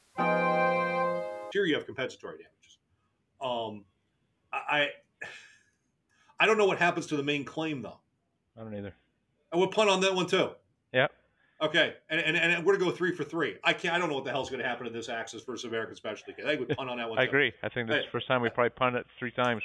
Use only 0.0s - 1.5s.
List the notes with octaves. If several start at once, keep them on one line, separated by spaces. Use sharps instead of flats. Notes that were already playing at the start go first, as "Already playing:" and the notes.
F3 G#3 B3 D#4 F4 C5 G5